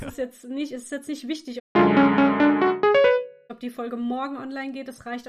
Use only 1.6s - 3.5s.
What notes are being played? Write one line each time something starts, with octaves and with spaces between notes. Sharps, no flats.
F#2 D3 G#3 F4
C#4
C#4
D4
F#4
G#4
C#5
B4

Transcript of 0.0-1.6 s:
ist jetzt nicht, es ist jetzt nicht wichtig,